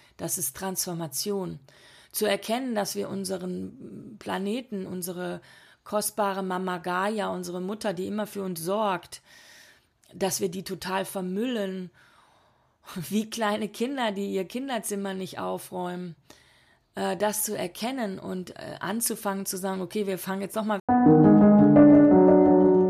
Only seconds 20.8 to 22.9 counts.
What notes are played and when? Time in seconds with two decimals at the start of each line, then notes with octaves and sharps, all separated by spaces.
20.89 B3
21.06 D#3
21.24 G#3
21.41 G#3
21.59 D3
21.76 D4
21.93 D4
22.11 F#3
22.28 D4
22.46 F#3
22.64 F#3